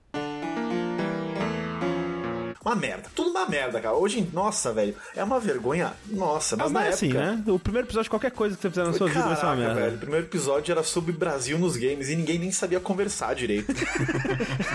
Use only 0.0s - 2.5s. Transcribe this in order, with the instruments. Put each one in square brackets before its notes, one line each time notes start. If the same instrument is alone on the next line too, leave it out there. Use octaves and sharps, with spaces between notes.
[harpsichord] D3 [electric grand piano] D4
[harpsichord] E3
[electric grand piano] A#3
[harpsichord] F3
[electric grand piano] E3 [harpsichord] G3
[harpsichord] G3
[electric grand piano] E2 [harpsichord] A3
[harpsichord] F3 [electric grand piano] C#4
[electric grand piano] A#2